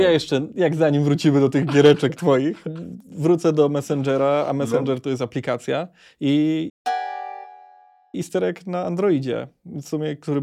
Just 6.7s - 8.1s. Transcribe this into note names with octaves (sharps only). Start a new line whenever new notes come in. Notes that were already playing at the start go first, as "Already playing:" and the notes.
G4 A#4 D5 F#5 G#5